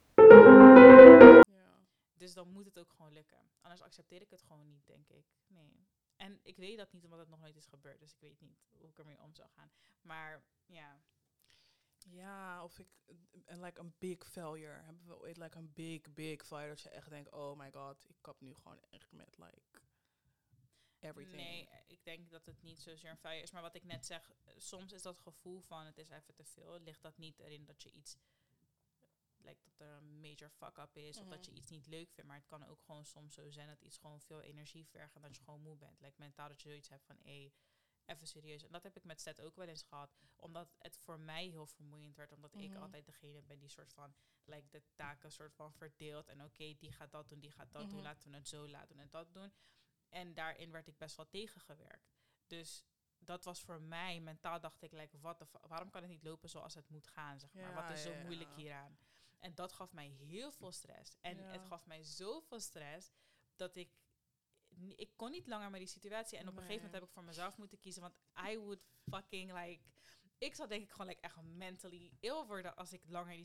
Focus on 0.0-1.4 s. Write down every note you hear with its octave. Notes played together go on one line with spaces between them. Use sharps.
A4
G#3 A#4
C4
C4
C4 B4
C4 C5
B4
E4
B3 A#4